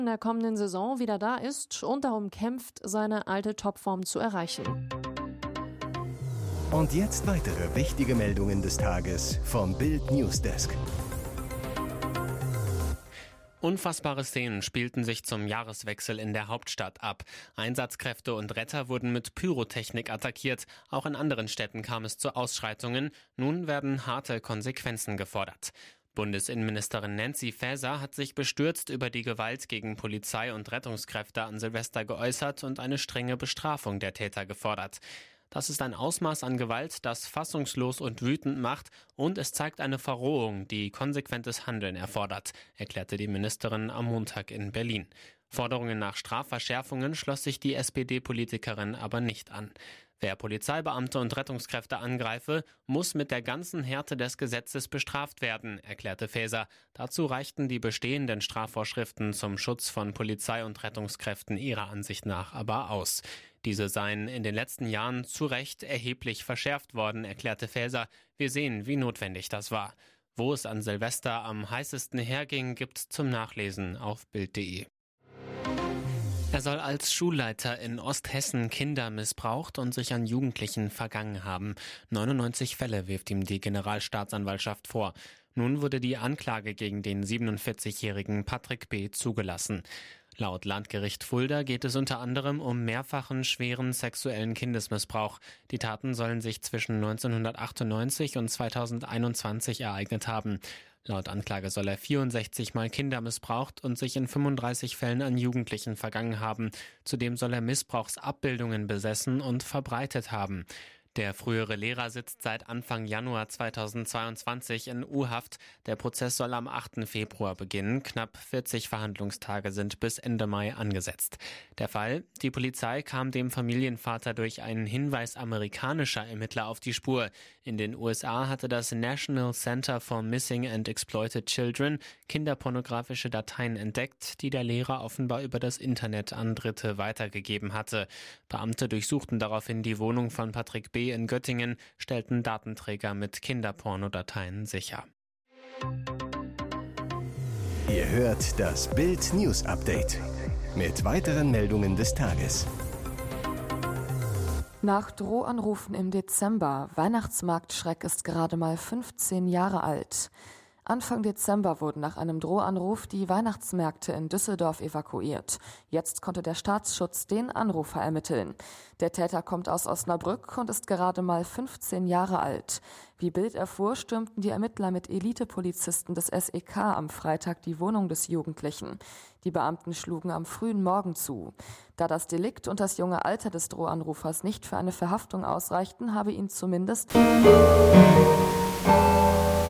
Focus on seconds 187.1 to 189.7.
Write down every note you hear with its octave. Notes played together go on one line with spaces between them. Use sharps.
A#3 D#4
E2 G#4 A4 D5
F2 C3 D#3 F#3
A#4
E2 G3 A5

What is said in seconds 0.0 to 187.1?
in der kommenden Saison wieder da ist und darum kämpft, seine alte Topform zu erreichen. Und jetzt weitere wichtige Meldungen des Tages vom Bild Newsdesk. Unfassbare Szenen spielten sich zum Jahreswechsel in der Hauptstadt ab. Einsatzkräfte und Retter wurden mit Pyrotechnik attackiert. Auch in anderen Städten kam es zu Ausschreitungen. Nun werden harte Konsequenzen gefordert. Bundesinnenministerin Nancy Faeser hat sich bestürzt über die Gewalt gegen Polizei und Rettungskräfte an Silvester geäußert und eine strenge Bestrafung der Täter gefordert. Das ist ein Ausmaß an Gewalt, das fassungslos und wütend macht und es zeigt eine Verrohung, die konsequentes Handeln erfordert, erklärte die Ministerin am Montag in Berlin. Forderungen nach Strafverschärfungen schloss sich die SPD-Politikerin aber nicht an. Wer Polizeibeamte und Rettungskräfte angreife, muss mit der ganzen Härte des Gesetzes bestraft werden, erklärte Faeser. Dazu reichten die bestehenden Strafvorschriften zum Schutz von Polizei und Rettungskräften ihrer Ansicht nach aber aus. Diese seien in den letzten Jahren zu Recht erheblich verschärft worden, erklärte Faeser. Wir sehen, wie notwendig das war. Wo es an Silvester am heißesten herging, gibt's zum Nachlesen auf Bild.de. Er soll als Schulleiter in Osthessen Kinder missbraucht und sich an Jugendlichen vergangen haben. 99 Fälle wirft ihm die Generalstaatsanwaltschaft vor. Nun wurde die Anklage gegen den 47-jährigen Patrick B. zugelassen. Laut Landgericht Fulda geht es unter anderem um mehrfachen schweren sexuellen Kindesmissbrauch. Die Taten sollen sich zwischen 1998 und 2021 ereignet haben. Laut Anklage soll er 64 Mal Kinder missbraucht und sich in 35 Fällen an Jugendlichen vergangen haben. Zudem soll er Missbrauchsabbildungen besessen und verbreitet haben. Der frühere Lehrer sitzt seit Anfang Januar 2022 in U-Haft. Der Prozess soll am 8. Februar beginnen. Knapp 40 Verhandlungstage sind bis Ende Mai angesetzt. Der Fall? Die Polizei kam dem Familienvater durch einen Hinweis amerikanischer Ermittler auf die Spur. In den USA hatte das National Center for Missing and Exploited Children kinderpornografische Dateien entdeckt, die der Lehrer offenbar über das Internet an Dritte weitergegeben hatte. Beamte durchsuchten daraufhin die Wohnung von Patrick B in Göttingen stellten Datenträger mit Kinderpornodateien sicher. Ihr hört das Bild News Update mit weiteren Meldungen des Tages. Nach Drohanrufen im Dezember, Weihnachtsmarktschreck ist gerade mal 15 Jahre alt. Anfang Dezember wurden nach einem Drohanruf die Weihnachtsmärkte in Düsseldorf evakuiert. Jetzt konnte der Staatsschutz den Anrufer ermitteln. Der Täter kommt aus Osnabrück und ist gerade mal 15 Jahre alt. Wie Bild erfuhr, stürmten die Ermittler mit Elitepolizisten des SEK am Freitag die Wohnung des Jugendlichen. Die Beamten schlugen am frühen Morgen zu. Da das Delikt und das junge Alter des Drohanrufers nicht für eine Verhaftung ausreichten, habe ihn zumindest